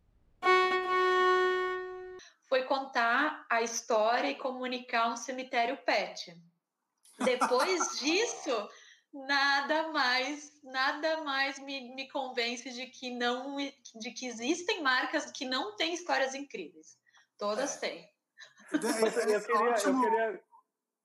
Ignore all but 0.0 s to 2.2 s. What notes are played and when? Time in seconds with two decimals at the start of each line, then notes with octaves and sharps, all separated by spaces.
0.44 F#4
0.85 F#4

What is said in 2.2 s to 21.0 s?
foi contar a história e comunicar um cemitério pet. Depois disso, nada mais, nada mais me, me convence de que não, de que existem marcas que não têm histórias incríveis. Todas é. têm. Eu queria, ótimo, eu queria...